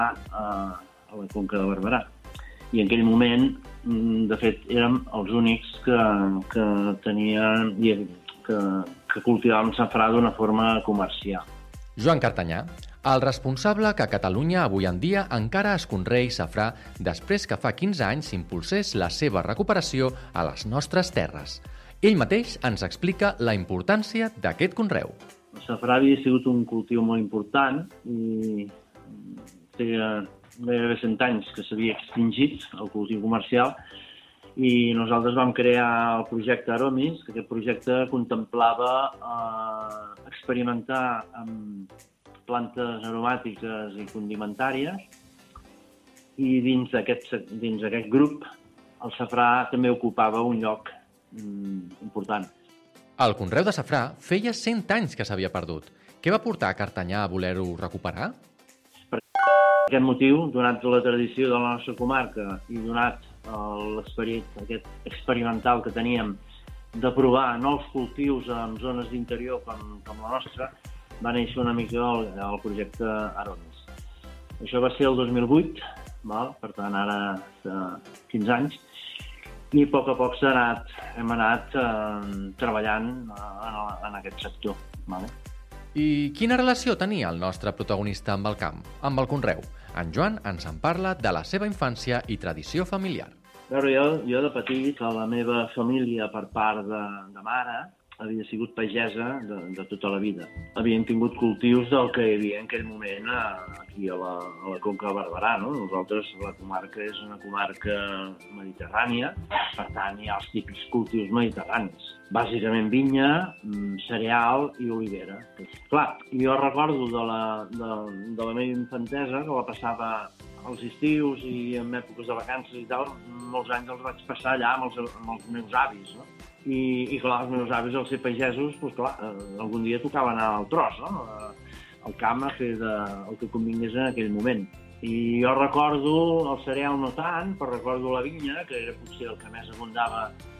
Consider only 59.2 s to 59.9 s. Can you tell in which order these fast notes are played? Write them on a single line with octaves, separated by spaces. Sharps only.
G5 F#6 C#6 D5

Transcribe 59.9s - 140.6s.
aquest motiu, donat la tradició de la nostra comarca i donat eh, l'esperit aquest experimental que teníem de provar nous cultius en zones d'interior com, com la nostra, va néixer una mica el, el projecte Aronis. Això va ser el 2008, val? per tant ara fa 15 anys, i a poc a poc anat, hem anat eh, treballant eh, en, en aquest sector. Vale? I quina relació tenia el nostre protagonista amb el camp, amb el conreu? En Joan ens en parla de la seva infància i tradició familiar. A veure, jo, jo de petit, que la meva família per part de, de mare havia sigut pagesa de, de tota la vida. Havien tingut cultius del que hi havia en aquell moment a, aquí a la, a la Conca de Barberà. No? Nosaltres, la comarca és una comarca mediterrània, per tant hi ha els típics cultius mediterranis. Bàsicament vinya, mm, cereal i olivera. Clar, jo recordo de la, de, de la meva infantesa, que la passava als estius i en èpoques de vacances i tal, molts anys els vaig passar allà amb els, amb els meus avis, no? I, i clar, els meus avis, al ser pagesos, doncs clar, eh, algun dia tocava anar al tros, no? Eh, al camp a fer de, el que convingués en aquell moment. I jo recordo el cereal no tant, però recordo la vinya, que era potser el que més abundava